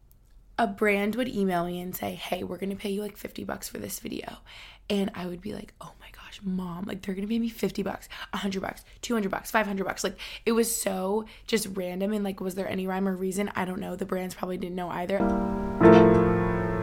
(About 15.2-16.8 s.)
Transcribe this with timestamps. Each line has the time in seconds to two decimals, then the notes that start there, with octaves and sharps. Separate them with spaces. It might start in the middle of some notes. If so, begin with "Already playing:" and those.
Already playing: G3 A#3 E4
15.81 A2 F3 A3 E4 A#4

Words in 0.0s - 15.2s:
a brand would email me and say, "Hey, we're going to pay you like 50 bucks for this video." And I would be like, "Oh my gosh, mom, like they're to pay me 50 bucks, 100 bucks, 200 bucks, 500 bucks." Like it was so just random and like was there any rhyme or reason? I don't know. The brands probably didn't know either.